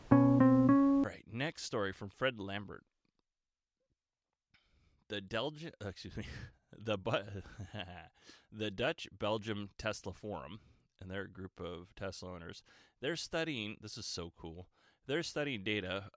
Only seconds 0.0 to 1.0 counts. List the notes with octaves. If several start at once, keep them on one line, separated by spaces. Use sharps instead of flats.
B2 C#4
C4
C#4